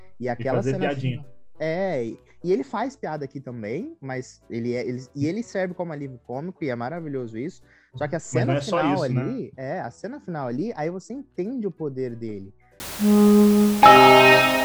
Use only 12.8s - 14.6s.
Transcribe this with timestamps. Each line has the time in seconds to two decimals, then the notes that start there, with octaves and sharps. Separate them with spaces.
12.99 G#3
13.83 C3 D#4 D#5 G#5 E6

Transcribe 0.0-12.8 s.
E E aquela fazer cena piadinha. É, e e ele faz piada aqui também, mas ele é, ele, e ele serve como alívio cômico e é maravilhoso isso. Só que a cena é só final isso, né? ali, é, a cena final ali, aí você entende o poder dele.